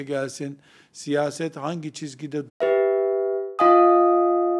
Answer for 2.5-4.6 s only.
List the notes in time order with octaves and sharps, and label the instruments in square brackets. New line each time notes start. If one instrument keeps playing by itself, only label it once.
[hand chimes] G4 B4 E5
F4 D#5 F5 G#5 D#6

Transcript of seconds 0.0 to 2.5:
gelsin, siyaset hangi çizgide